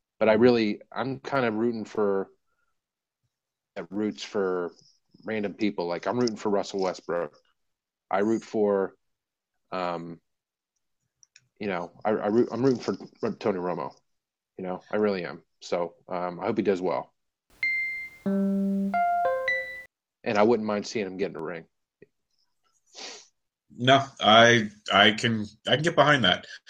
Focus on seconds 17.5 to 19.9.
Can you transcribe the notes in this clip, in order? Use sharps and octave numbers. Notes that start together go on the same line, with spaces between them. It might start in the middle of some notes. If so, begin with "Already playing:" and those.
C7
G3
F5
C5
B6